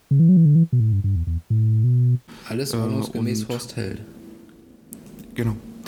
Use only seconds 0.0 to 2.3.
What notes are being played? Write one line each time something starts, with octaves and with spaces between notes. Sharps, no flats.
C#3
E3
F#3
E3
D3
E3
B2
A2
G2
G2
E2
E2
A2
B2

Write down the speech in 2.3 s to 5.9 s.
Alles Äh, ordnungsgemäß und- Horst Held. Genau.